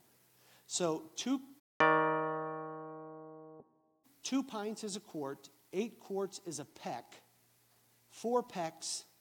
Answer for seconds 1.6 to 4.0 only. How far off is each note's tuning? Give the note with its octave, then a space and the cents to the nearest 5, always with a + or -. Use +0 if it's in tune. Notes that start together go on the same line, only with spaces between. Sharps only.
D#3 +15 D5 +0